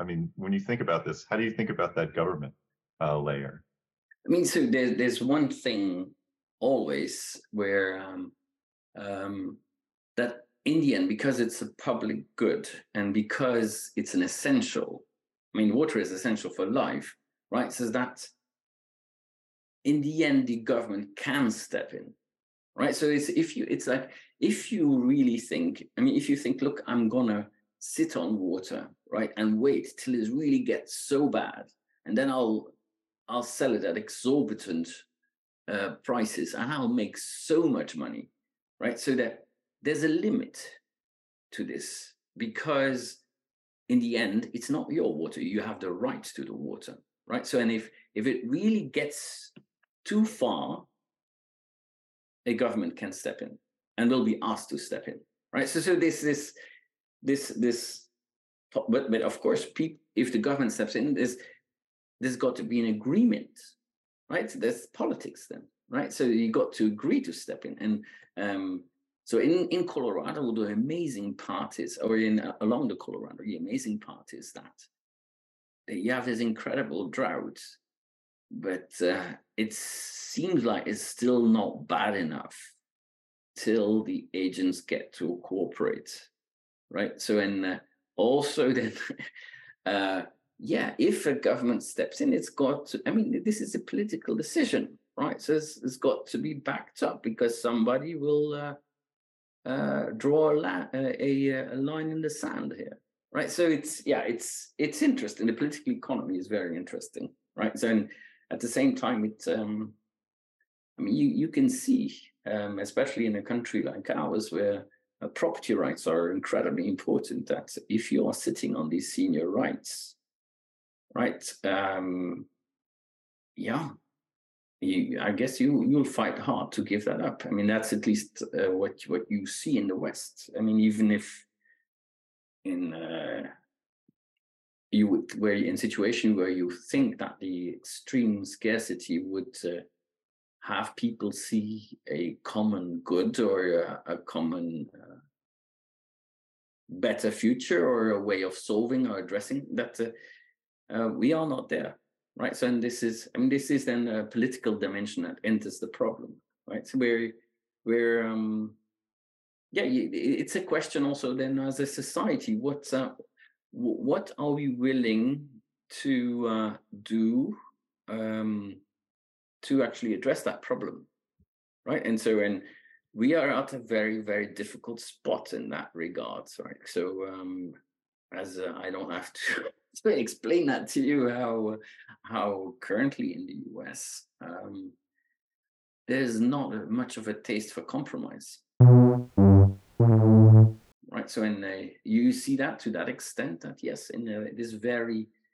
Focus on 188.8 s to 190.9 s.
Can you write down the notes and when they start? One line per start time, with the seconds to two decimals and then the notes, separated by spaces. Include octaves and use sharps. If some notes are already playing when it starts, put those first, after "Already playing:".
Already playing: B2
189.37 G2
190.00 A#2
190.11 A2